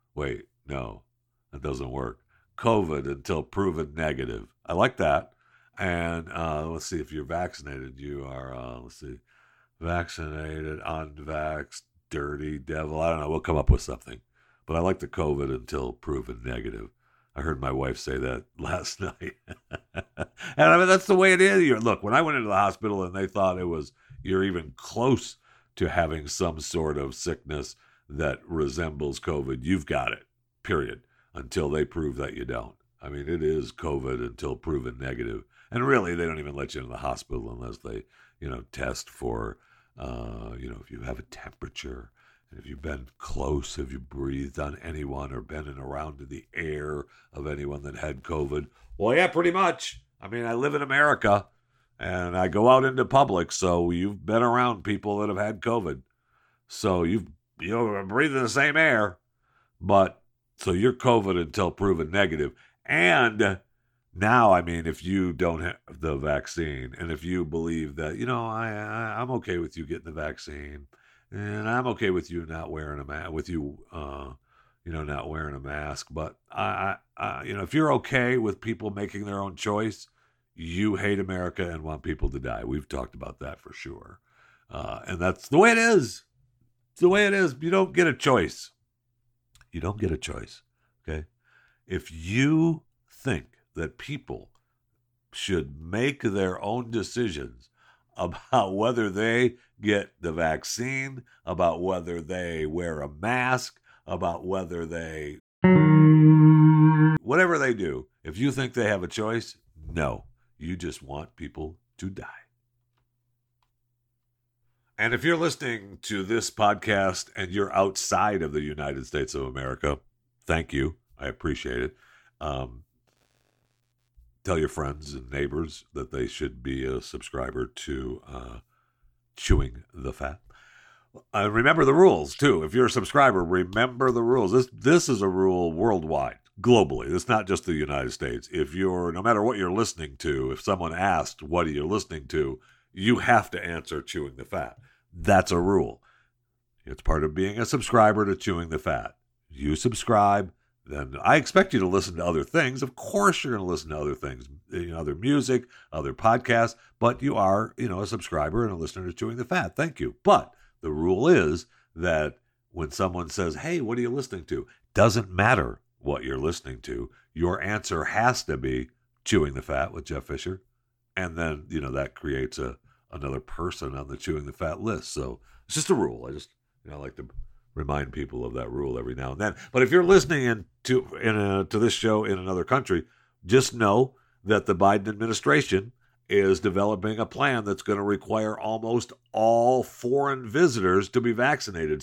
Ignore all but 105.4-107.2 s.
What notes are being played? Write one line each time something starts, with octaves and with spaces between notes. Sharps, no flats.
F#3
D#3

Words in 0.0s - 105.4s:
wait, no. That doesn't work. COVID until proven negative. I like that. And uh, let's see if you're vaccinated. You are, uh, let's see, vaccinated, unvaxxed, dirty devil. I don't know. We'll come up with something. But I like the COVID until proven negative. I heard my wife say that last night. and I mean, that's the way it is. Look, when I went into the hospital and they thought it was, you're even close to having some sort of sickness that resembles COVID, you've got it, period until they prove that you don't. I mean, it is COVID until proven negative. And really, they don't even let you in the hospital unless they, you know, test for, uh, you know, if you have a temperature, and if you've been close, have you breathed on anyone or been in around in the air of anyone that had COVID? Well, yeah, pretty much. I mean, I live in America and I go out into public, so you've been around people that have had COVID. So you've, you know, breathing the same air, but so you're COVID until proven negative. And now, I mean, if you don't have the vaccine and if you believe that, you know, I, I am okay with you getting the vaccine and I'm okay with you not wearing a mask, with you, uh, you know, not wearing a mask. But I, I, I, you know, if you're okay with people making their own choice, you hate America and want people to die. We've talked about that for sure. Uh, and that's the way it is. It's the way it is. You don't get a choice. You don't get a choice. Okay. If you think that people should make their own decisions about whether they get the vaccine, about whether they wear a mask, about whether they,